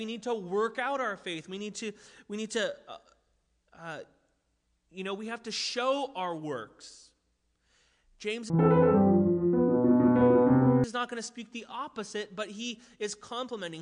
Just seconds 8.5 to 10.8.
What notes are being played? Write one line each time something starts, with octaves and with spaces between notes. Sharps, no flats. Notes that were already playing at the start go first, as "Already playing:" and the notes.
Already playing: E3
C4 A4
B4
C4
A4
G2 G4
F3
F3
F3
B3
B2
B2
B2
B3
B2
C3
B3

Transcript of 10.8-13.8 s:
is not going to speak the opposite, but he is complimenting.